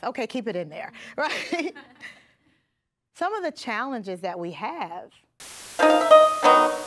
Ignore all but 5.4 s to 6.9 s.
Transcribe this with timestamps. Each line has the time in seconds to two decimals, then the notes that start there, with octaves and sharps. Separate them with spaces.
5.79 F3 A#3 D#4 F5
5.90 F5
6.01 E5
6.11 D#5
6.43 D#3 F#3 B3 D#4